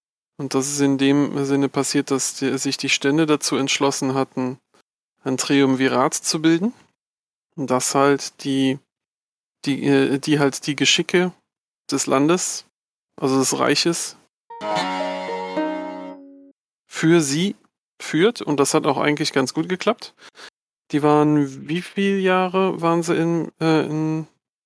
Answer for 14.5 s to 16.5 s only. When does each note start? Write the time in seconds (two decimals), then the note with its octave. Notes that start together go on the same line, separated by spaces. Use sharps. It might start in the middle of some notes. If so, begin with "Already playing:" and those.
Already playing: A#4
14.61 G#2
14.71 F3 F#5
14.80 F#2
14.99 D#5
15.28 A#4
15.56 D#4